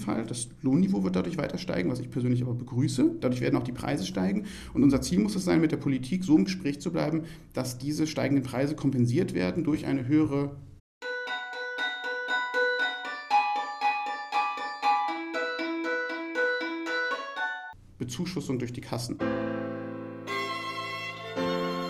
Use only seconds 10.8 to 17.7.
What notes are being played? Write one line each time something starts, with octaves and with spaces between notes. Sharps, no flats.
B4
F#5 B5
B4
F#5 B5
B4
F#5 B5
B4
F#5 B5
D5
G#5 B5 D6
D5
G#5 B5 D6
D5
G#5 B5 D6
D5
G#5 B5 D6
E4
B4 E5
E4
B4 E5
E4
B4 E5
E4
B4 E5
C#5
F#5 A5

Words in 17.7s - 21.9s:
Bezuschussung durch die Kassen.